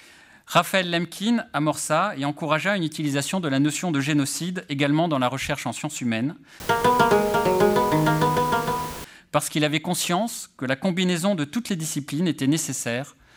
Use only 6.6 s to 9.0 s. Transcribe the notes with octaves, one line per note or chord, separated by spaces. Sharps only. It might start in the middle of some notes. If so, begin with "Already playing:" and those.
A#3
B3
A#3
G#3
A#3
F#3
G#3
B3
D#3
A#3
B3
B3
A#3
B3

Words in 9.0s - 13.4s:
parce qu'il avait conscience que la combinaison de toutes les disciplines était nécessaire